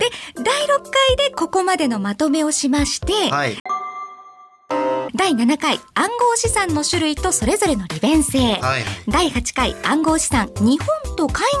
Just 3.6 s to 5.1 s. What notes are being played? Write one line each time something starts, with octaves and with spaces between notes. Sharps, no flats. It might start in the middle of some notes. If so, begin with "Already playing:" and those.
F#5 D6
C3 C4 D4 D#4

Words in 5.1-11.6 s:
第7回暗号資産の種類とそれぞれの利便性、はいはい。第8回暗号資産日本と海